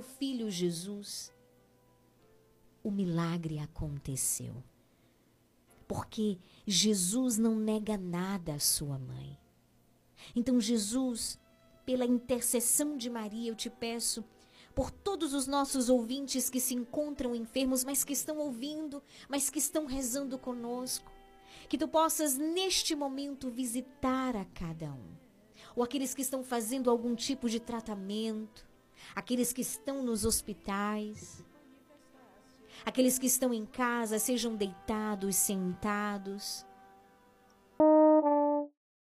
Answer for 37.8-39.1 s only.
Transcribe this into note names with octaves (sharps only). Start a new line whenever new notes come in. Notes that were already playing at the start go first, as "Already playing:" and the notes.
Already playing: D#4
D4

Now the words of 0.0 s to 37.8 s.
filho Jesus, o milagre aconteceu. Porque Jesus não nega nada à sua mãe. Então, Jesus, pela intercessão de Maria, eu te peço por todos os nossos ouvintes que se encontram enfermos, mas que estão ouvindo, mas que estão rezando conosco, que tu possas neste momento visitar a cada um, ou aqueles que estão fazendo algum tipo de tratamento, aqueles que estão nos hospitais, aqueles que estão em casa, sejam deitados, sentados